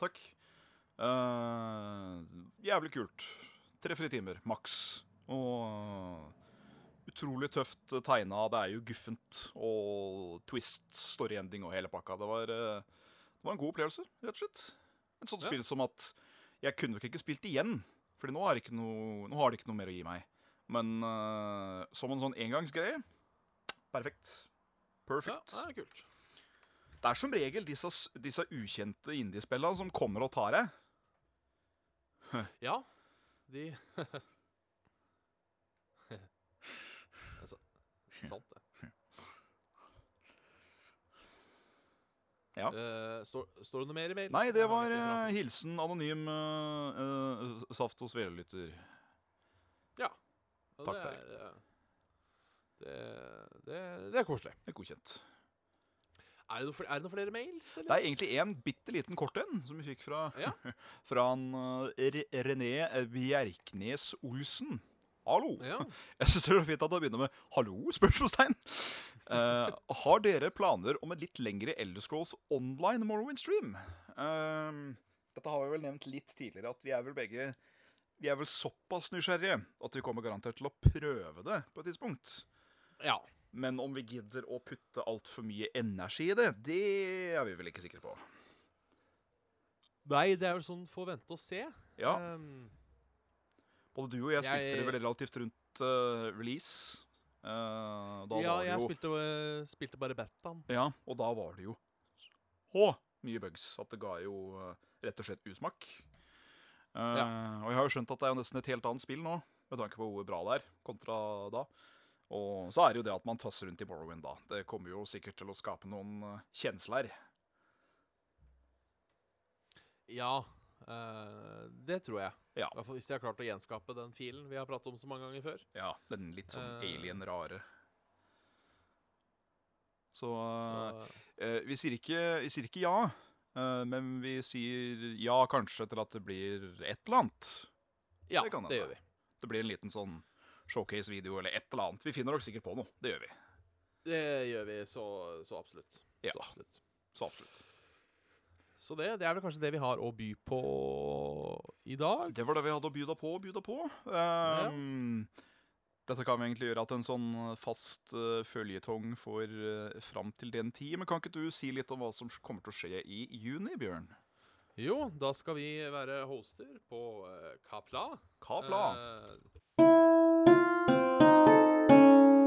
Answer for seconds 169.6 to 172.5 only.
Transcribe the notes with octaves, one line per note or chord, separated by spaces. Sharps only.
E4
F4
C4
D#4
A4
C#4